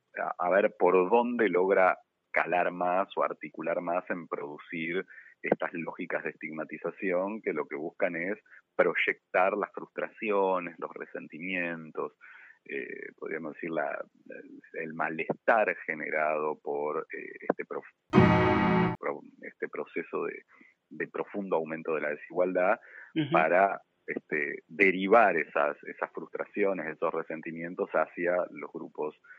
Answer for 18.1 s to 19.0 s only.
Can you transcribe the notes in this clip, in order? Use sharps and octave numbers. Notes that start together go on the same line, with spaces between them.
F2 G#2 B2 D#4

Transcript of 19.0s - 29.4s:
este proceso de, profundo aumento de la desigualdad para este, derivar esas, esas frustraciones, esos resentimientos hacia los grupos